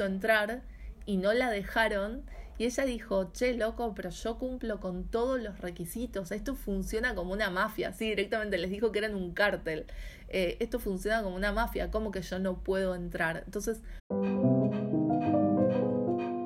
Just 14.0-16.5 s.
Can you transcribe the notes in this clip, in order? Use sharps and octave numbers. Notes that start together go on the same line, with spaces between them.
G3 B4
B3
C5
C3
G#3
B3
D#3
B3 F5
G#2
D5
G3
B2 C5
B3
G#4
B3
B3 F4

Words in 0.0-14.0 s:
entrar y no la dejaron y ella dijo, che, loco, pero yo cumplo con todos los requisitos, esto funciona como una mafia, sí, directamente les dijo que eran un cártel, eh, esto funciona como una mafia, ¿cómo que yo no puedo entrar? Entonces,